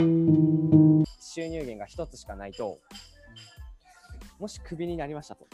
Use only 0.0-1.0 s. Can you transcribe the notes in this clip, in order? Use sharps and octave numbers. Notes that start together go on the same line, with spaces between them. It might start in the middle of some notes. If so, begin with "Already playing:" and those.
Already playing: E3
D#3
D#3